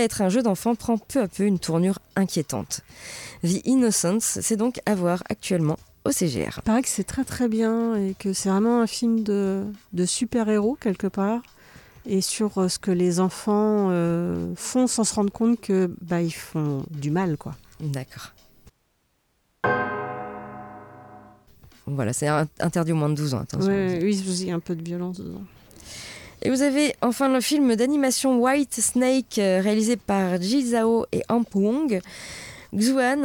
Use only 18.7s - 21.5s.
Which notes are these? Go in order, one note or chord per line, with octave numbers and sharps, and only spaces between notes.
C2 G#2 B3 G#4 C6 G6